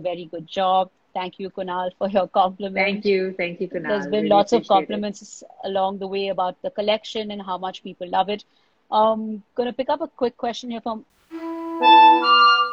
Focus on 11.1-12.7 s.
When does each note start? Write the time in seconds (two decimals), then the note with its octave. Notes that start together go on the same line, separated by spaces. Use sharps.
11.32 E4
11.81 B3 A5
12.22 D6 F6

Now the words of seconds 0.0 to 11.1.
very good job. Thank you, Kunal, for your compliment. Thank you. Thank you, Kunal. There's been really lots of compliments it. along the way about the collection and how much people love it. Um, going to pick up a quick question here from